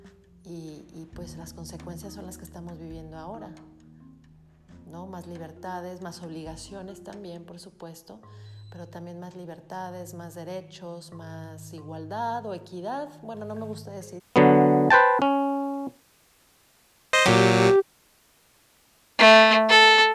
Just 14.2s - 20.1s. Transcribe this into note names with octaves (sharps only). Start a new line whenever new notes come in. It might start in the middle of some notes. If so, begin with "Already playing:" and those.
D3 F#3 B3
B4 C5 G5 A5
C#4
C5 D#5
A#2 F#3 G4
A3
A4